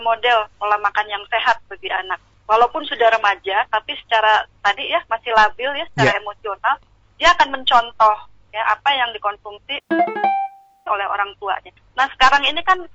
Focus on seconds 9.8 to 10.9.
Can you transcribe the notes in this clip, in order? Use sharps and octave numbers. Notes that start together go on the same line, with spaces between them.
E4
F5
A4
G#4
G5